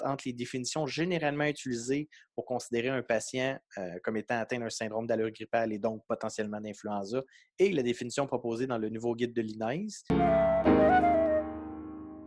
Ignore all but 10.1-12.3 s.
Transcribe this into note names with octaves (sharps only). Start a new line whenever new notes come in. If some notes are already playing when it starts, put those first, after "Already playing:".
Already playing: C#2 C#3 F3 A3
F5
E5
D#2 D#3 G#3 C4 D#4 D#5
D#5
F#5
F5
E5
D#5